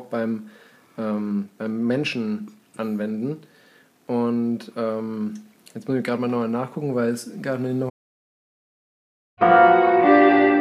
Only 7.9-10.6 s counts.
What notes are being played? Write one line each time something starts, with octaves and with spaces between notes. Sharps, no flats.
F3 A#3 B3 F#4
D4 G4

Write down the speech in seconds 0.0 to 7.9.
beim, ähm, beim Menschen anwenden. Und ähm, jetzt muss ich gerade mal nochmal nachgucken, weil es gab noch